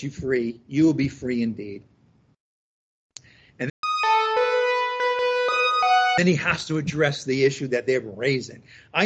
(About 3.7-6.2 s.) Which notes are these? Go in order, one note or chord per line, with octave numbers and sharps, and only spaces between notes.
D#6
A4
B4
B4
B4
D#6
F#5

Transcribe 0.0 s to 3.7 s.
you free, you will be free indeed. And